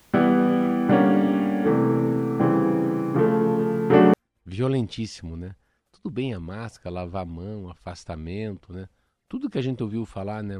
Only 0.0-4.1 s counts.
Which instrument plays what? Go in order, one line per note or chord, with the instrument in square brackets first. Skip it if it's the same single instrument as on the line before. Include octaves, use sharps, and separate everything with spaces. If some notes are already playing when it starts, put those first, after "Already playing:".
[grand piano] E3 G3 B3 E4
D3 G3 A#3 C#4
C3 E3 A3
C#3 E3 G3 C4
C#3 F3 A3
C#3 F#3 A3 D4 F#4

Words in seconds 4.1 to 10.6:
violentíssimo, né? Tudo bem a máscara, lavar a mão, afastamento, né? Tudo que a gente ouviu falar, né?